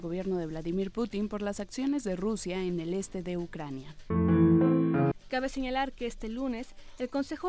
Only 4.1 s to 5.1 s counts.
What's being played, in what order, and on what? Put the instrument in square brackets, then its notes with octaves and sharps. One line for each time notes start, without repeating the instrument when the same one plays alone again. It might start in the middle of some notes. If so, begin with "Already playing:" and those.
Already playing: [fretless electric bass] F2 [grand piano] A2 A3
[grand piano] E3
C4
C#3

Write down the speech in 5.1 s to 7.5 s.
Cabe señalar que este lunes el Consejo